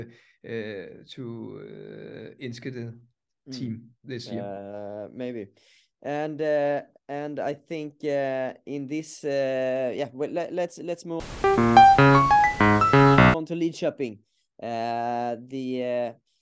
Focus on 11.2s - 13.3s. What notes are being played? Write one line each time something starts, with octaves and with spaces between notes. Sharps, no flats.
G4
A#2
G5
C#3
C#6
G#5
B6
G#2
E6
C#3
B1